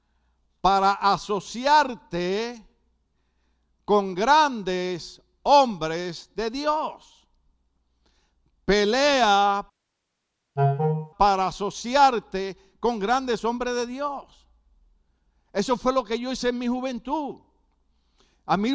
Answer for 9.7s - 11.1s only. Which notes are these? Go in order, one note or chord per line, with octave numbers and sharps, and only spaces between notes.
C#3
D#3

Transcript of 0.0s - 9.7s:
para asociarte con grandes hombres de Dios. Pelea